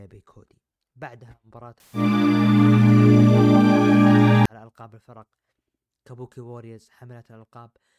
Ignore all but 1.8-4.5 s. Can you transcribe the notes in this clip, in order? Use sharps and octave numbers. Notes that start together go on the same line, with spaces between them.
A#2 G#3 D4 D6
G5
G#5
A#5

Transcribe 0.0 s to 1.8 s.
أبي كودي. بعدها مباراة